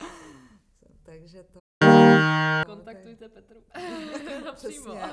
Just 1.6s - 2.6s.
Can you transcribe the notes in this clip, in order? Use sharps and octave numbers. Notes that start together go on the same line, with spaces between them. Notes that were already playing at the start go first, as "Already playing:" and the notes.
D#3 G3 A#3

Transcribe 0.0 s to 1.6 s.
Takže to...